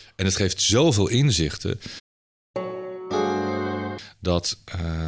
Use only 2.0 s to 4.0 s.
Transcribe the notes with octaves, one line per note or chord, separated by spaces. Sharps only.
F#3
G2 A3 D4 F#4 G#4 C5 F5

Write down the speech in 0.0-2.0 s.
En het geeft zoveel inzichten